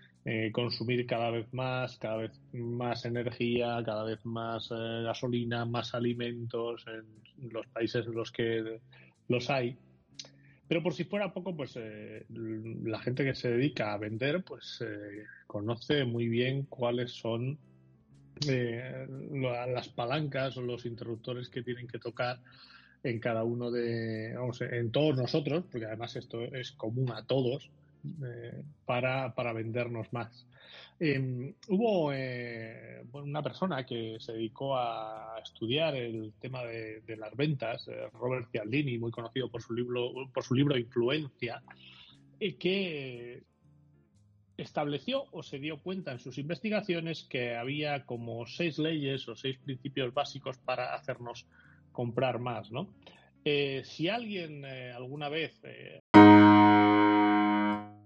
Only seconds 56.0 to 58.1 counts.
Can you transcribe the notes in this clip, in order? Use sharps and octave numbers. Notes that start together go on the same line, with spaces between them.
G#2 D#4